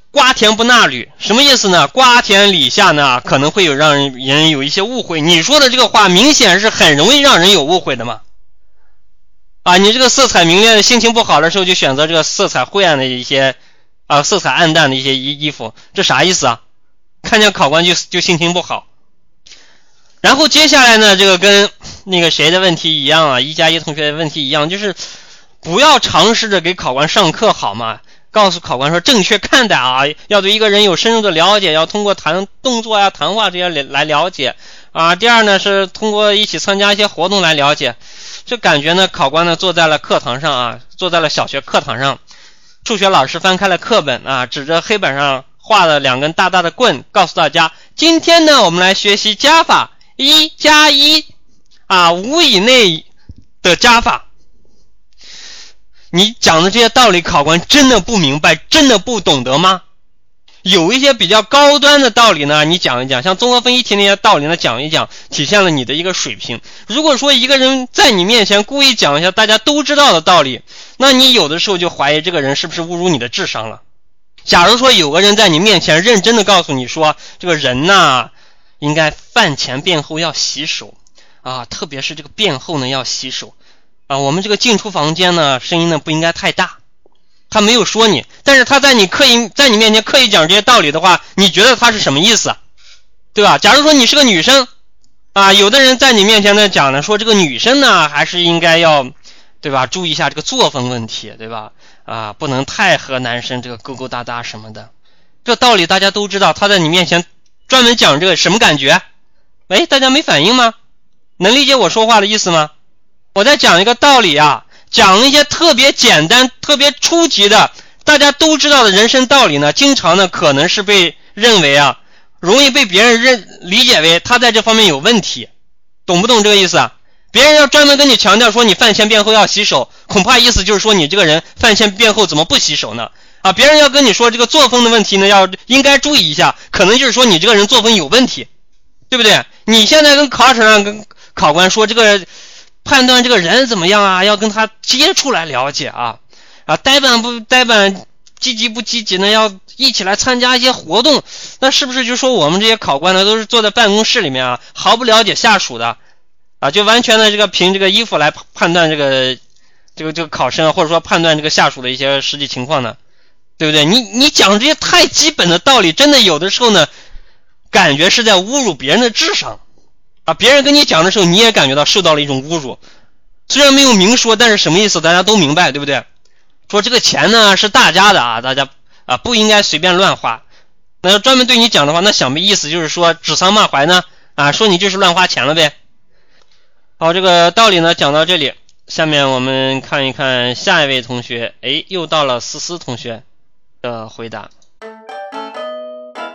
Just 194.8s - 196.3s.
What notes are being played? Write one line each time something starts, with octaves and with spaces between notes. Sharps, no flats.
A3
D5 G5
A3 C#4
B3 D#5
G#3 B3 E4 F5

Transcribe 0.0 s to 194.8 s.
瓜田不纳履，什么意思呢？瓜田李下呢，可能会有让人有一些误会。你说的这个话，明显是很容易让人有误会的嘛？啊，你这个色彩明亮，心情不好的时候就选择这个色彩灰暗的一些啊，色彩暗淡的一些衣衣服，这啥意思啊？看见考官就就心情不好。然后接下来呢，这个跟那个谁的问题一样啊，一加一同学的问题一样，就是不要尝试着给考官上课，好吗？告诉考官说正确看待啊，要对一个人有深入的了解，要通过谈动作呀、谈话这些来来了解啊。第二呢是通过一起参加一些活动来了解。就感觉呢，考官呢坐在了课堂上啊，坐在了小学课堂上，数学老师翻开了课本啊，指着黑板上画了两根大大的棍，告诉大家：今天呢，我们来学习加法，一加一啊，五以内的加法。你讲的这些道理，考官真的不明白，真的不懂得吗？有一些比较高端的道理呢，你讲一讲，像综合分析题那些道理呢，讲一讲，体现了你的一个水平。如果说一个人在你面前故意讲一下大家都知道的道理，那你有的时候就怀疑这个人是不是侮辱你的智商了。假如说有个人在你面前认真的告诉你说，这个人呐，应该饭前便后要洗手啊，特别是这个便后呢要洗手。啊，我们这个进出房间呢，声音呢不应该太大。他没有说你，但是他在你刻意在你面前刻意讲这些道理的话，你觉得他是什么意思？对吧？假如说你是个女生，啊，有的人在你面前呢讲呢，说这个女生呢还是应该要，对吧？注意一下这个作风问题，对吧？啊，不能太和男生这个勾勾搭搭什么的。这道理大家都知道，他在你面前专门讲这个什么感觉？喂，大家没反应吗？能理解我说话的意思吗？我在讲一个道理啊，讲一些特别简单、特别初级的，大家都知道的人生道理呢，经常呢可能是被认为啊，容易被别人认理解为他在这方面有问题，懂不懂这个意思啊？别人要专门跟你强调说你饭前便后要洗手，恐怕意思就是说你这个人饭前便后怎么不洗手呢？啊，别人要跟你说这个作风的问题呢，要应该注意一下，可能就是说你这个人作风有问题，对不对？你现在跟考场上跟考官说这个。判断这个人怎么样啊？要跟他接触来了解啊啊！呆板不呆板，积极不积极呢？要一起来参加一些活动，那是不是就说我们这些考官呢，都是坐在办公室里面啊，毫不了解下属的啊？就完全的这个凭这个衣服来判断这个这个这个考生，或者说判断这个下属的一些实际情况呢？对不对？你你讲这些太基本的道理，真的有的时候呢，感觉是在侮辱别人的智商。啊，别人跟你讲的时候，你也感觉到受到了一种侮辱，虽然没有明说，但是什么意思，大家都明白，对不对？说这个钱呢是大家的啊，大家啊不应该随便乱花。那要专门对你讲的话，那想必意思就是说指桑骂槐呢啊，说你就是乱花钱了呗。好，这个道理呢讲到这里，下面我们看一看下一位同学，哎，又到了思思同学的回答，